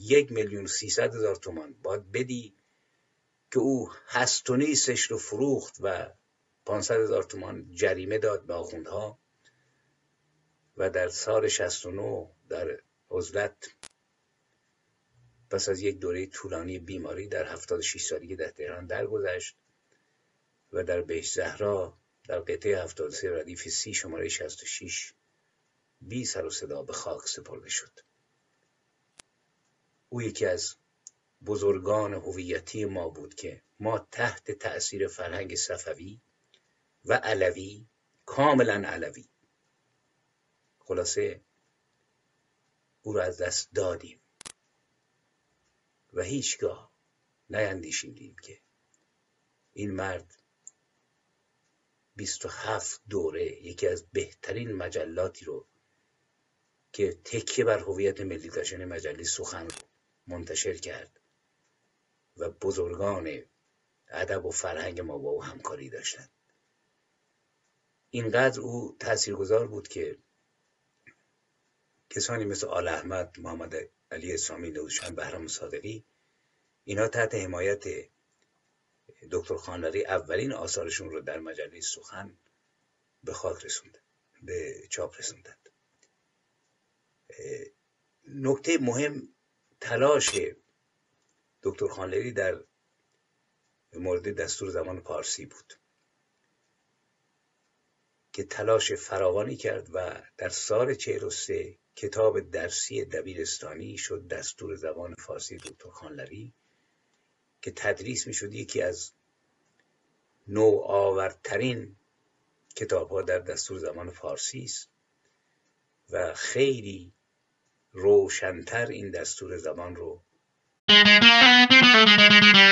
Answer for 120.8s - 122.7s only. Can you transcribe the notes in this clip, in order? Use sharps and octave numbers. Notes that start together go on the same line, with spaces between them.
G#3
G#3
A#3
C4
B3
C4
B3
A3
G#3
G#3
G#3
G#3
G3